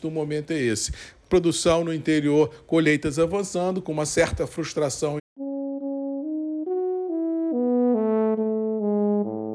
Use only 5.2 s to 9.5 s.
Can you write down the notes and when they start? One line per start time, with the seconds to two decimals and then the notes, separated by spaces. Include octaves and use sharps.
5.38 C#4
5.81 C#4
6.23 D#4
6.66 F#4
7.10 E4
7.53 B3
7.95 A3
8.37 A3
8.81 G#3
9.24 A2